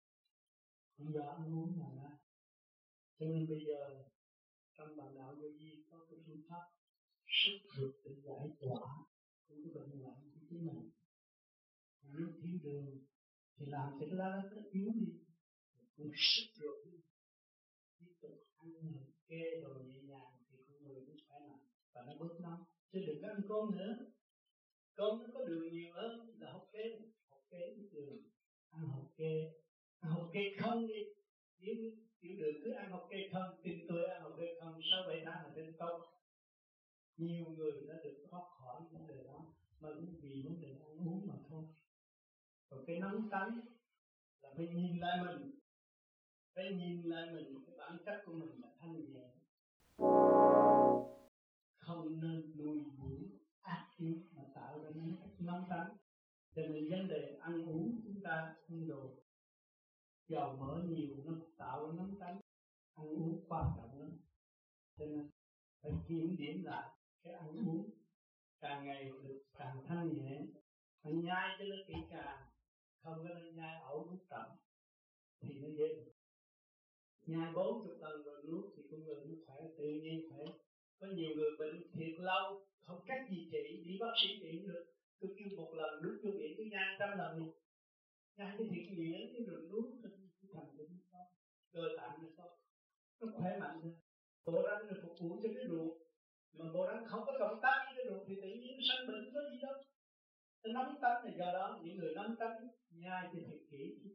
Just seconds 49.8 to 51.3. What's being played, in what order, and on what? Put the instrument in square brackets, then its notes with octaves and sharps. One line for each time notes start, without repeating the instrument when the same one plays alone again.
[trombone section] B1 B2 G#3 C#4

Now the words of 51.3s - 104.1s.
Không nên nuôi dưỡng ác ý mà tạo ra những nóng tánh cho nên vấn đề ăn uống chúng ta ăn đồ dầu mỡ nhiều nó tạo ra nóng tánh ăn uống quan trọng lắm. Cho nên phải kiểm điểm lại cái ăn uống càng ngày được càng thanh nhẹ. Nó nhai cho nó kỹ càng, không có nên nhai ẩu nuốt chậm thì nó dễ nhai bốn chục lần rồi nuốt thì con người nó khỏe, tự nhiên khỏe. Có nhiều người bệnh thiệt lâu, không cách gì trị đi bác sĩ trị được. Tôi kêu một lần đúng tôi viện cứ nhai trăm lần. Nhai cái thiệt nghĩa, cái rồi nuốt cái thành cái nó cơ tạng nó tốt nó khỏe mạnh hơn bộ răng là phục vụ cho cái ruột mà bộ răng không có động tác với cái ruột thì tự nhiên sanh bệnh có gì đâu. Cái nắm tánh là do đó, những người nắm tánh, nhai thì phải kỹ thì